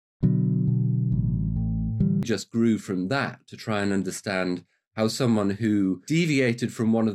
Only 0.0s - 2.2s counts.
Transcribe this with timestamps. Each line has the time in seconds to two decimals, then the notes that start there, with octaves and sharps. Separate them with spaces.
0.23 B2 D3 F#3
0.67 B2
1.12 A1
1.56 A2
2.00 D3 E3 G3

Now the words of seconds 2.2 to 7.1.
just grew from that to try and understand how someone who deviated from one of